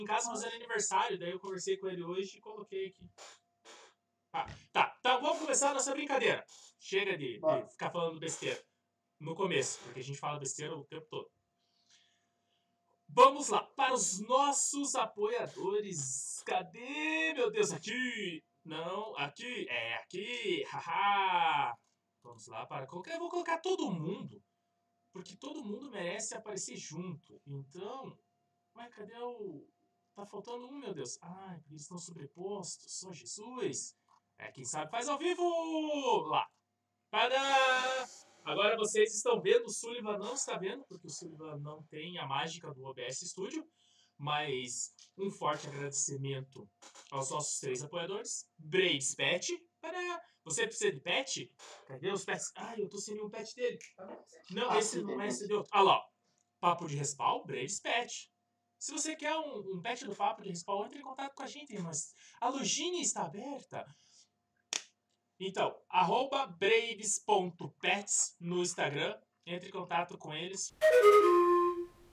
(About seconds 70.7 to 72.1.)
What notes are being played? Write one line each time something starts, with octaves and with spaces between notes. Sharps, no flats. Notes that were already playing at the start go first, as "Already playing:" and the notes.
D#5
B4
G#4
G#4
F4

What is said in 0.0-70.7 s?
casa fazendo aniversário. Daí eu conversei com ele hoje e coloquei aqui. Ah, tá, então vamos começar a nossa brincadeira. Chega de, de ficar falando besteira no começo, porque a gente fala besteira o tempo todo. Vamos lá, para os nossos apoiadores. Cadê, meu Deus? Aqui! Não, aqui, é aqui, haha! Vamos lá, para colocar. Eu vou colocar todo mundo, porque todo mundo merece aparecer junto. Então, ué, cadê o. Tá faltando um, meu Deus. Ai, porque eles estão sobrepostos. Só Jesus. É, quem sabe faz ao vivo! Lá. Tadá! Agora vocês estão vendo, o Sullivan não está vendo, porque o Sullivan não tem a mágica do OBS Studio. Mas um forte agradecimento aos nossos três apoiadores. Braids Pet. Tadá! Você precisa de pet? Cadê os pets? Ai, eu tô sem nenhum pet dele. Não, esse não é, esse de outro. Ah lá. Papo de Respawn, Braids Pet. Se você quer um, um pet do Papo de Respawn, entre em contato com a gente, mas a lojinha está aberta. Então, arroba braves.pets no Instagram. Entre em contato com eles,